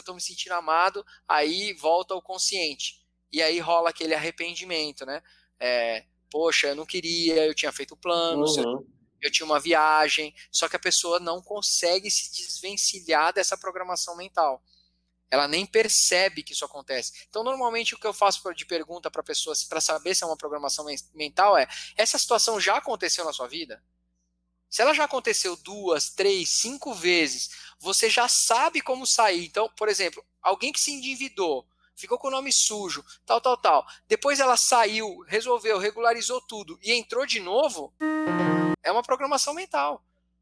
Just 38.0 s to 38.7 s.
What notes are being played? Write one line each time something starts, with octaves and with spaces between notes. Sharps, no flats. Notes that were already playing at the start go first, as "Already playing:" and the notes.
Already playing: D#4
F3
F3
D#3